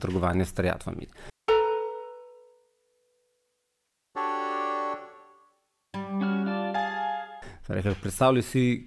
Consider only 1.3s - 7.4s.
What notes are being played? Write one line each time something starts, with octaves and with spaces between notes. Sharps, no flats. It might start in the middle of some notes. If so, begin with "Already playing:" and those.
A4 B4 A#5
D4 F#4 G4 A4 C#5 D5
G3
C#4 F#4 F6
F4 D5 A5
G#4 F5 G#5 A5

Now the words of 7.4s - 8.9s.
Predstavljaj si,